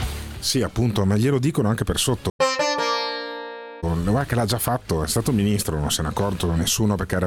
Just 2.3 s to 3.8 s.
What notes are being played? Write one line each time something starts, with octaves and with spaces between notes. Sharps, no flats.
C4
D4
A#3